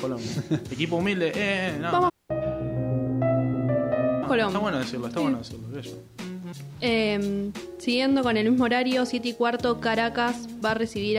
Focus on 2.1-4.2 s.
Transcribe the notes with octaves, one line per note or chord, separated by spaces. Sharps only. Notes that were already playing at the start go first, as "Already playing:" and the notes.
C2 D#5
C2
B2
C4
B2
C4
C4 E5
C4
B2
B2 D5
C4
D#5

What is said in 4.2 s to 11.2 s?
no, Colón. Está bueno decirlo, está Sí. bueno decirlo. bello. Eh, siguiendo con el mismo horario, 7 y cuarto, Caracas va a recibir